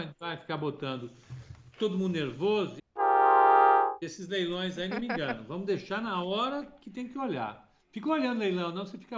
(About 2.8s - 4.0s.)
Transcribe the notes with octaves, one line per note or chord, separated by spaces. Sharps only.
D#4 F4 G4 G#4 A#4 C5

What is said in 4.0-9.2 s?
e esses leilões aí não me enganam. vamos deixar na hora que tem que olhar. Fica olhando leilão, não, você fica